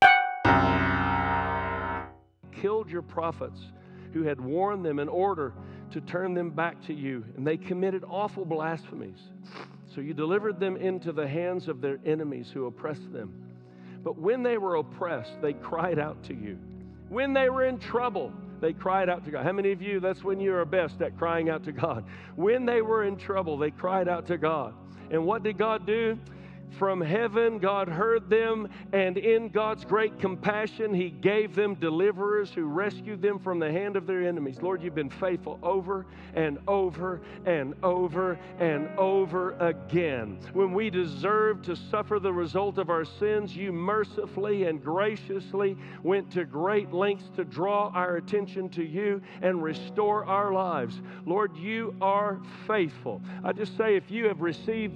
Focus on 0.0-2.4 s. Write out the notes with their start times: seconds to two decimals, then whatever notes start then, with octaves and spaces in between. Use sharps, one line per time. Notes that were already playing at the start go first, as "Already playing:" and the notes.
0.02 F#5 G5
0.45 C2 F#2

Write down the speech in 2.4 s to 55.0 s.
killed your prophets who had warned them in order to turn them back to you. And they committed awful blasphemies. So you delivered them into the hands of their enemies who oppressed them. But when they were oppressed, they cried out to you. When they were in trouble, they cried out to God. How many of you, that's when you are best at crying out to God? When they were in trouble, they cried out to God. And what did God do? From heaven. God heard them, and in God's great compassion, He gave them deliverers who rescued them from the hand of their enemies. Lord, you've been faithful over and over and over and over again. When we deserved to suffer the result of our sins, you mercifully and graciously went to great lengths to draw our attention to you and restore our lives. Lord, you are faithful. I just say, if you have received